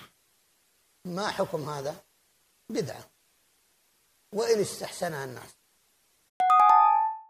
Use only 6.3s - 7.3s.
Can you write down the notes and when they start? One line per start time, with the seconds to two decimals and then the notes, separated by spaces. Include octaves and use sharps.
6.40 F#5
6.50 D#6
6.60 G#5
6.69 A5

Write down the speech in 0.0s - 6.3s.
ما حكم هذا؟ بدعة. وإن استحسنها الناس.